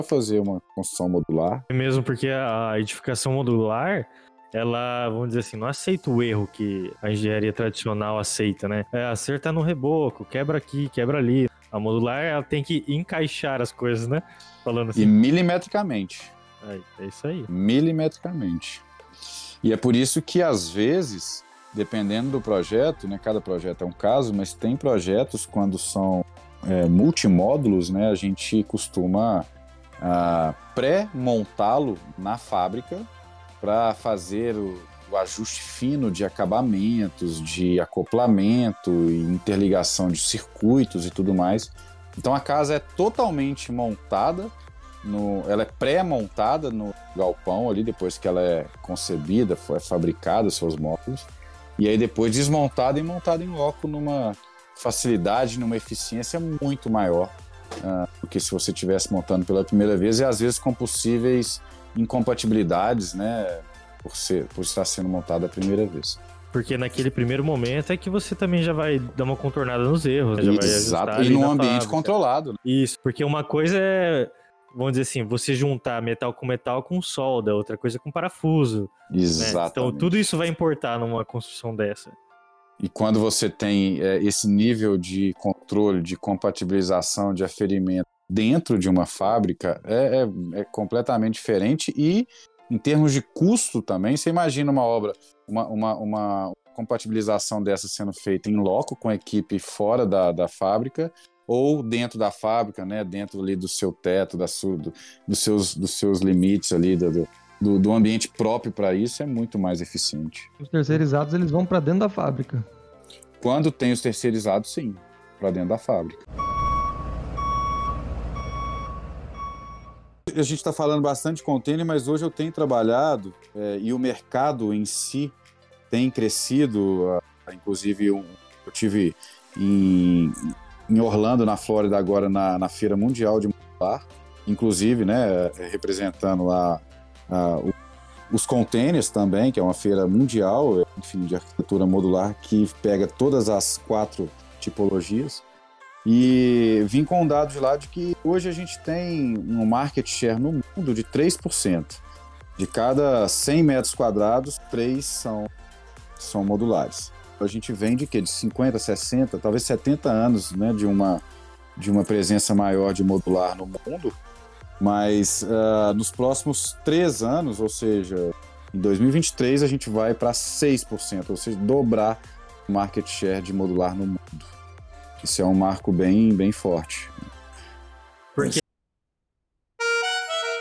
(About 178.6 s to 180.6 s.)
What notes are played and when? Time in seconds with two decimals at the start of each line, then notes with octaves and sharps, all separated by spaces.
179.80 A#4
180.03 F#5
180.29 E5
180.42 A#4